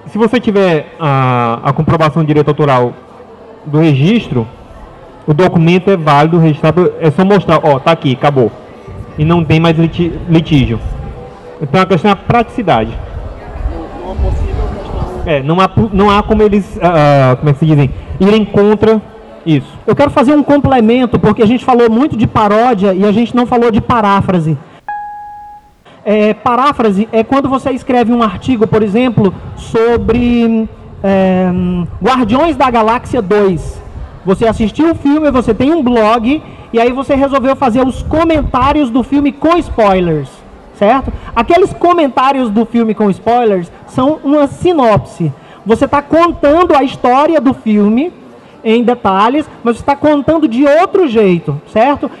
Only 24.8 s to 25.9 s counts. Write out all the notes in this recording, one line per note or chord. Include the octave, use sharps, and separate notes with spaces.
G#5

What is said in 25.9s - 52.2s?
É, paráfrase é quando você escreve um artigo, por exemplo, sobre é, Guardiões da Galáxia 2. Você assistiu o filme, você tem um blog, e aí você resolveu fazer os comentários do filme com spoilers, certo? Aqueles comentários do filme com spoilers são uma sinopse. Você está contando a história do filme em detalhes, mas está contando de outro jeito, certo?